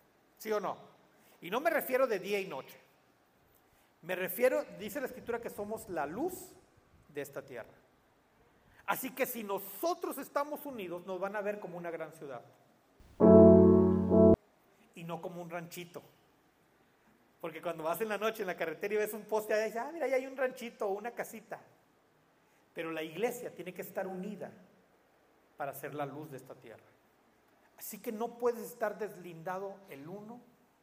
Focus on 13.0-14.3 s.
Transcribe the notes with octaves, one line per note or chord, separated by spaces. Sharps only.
F#2 F#3 A3 E4
F#2 F#3 A3 E4